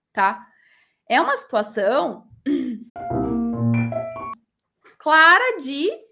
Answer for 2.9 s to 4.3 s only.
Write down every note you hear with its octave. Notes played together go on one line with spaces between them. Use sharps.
F5
C2
A#3
A#2
D7
E5
C#6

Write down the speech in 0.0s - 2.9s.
tá? É uma situação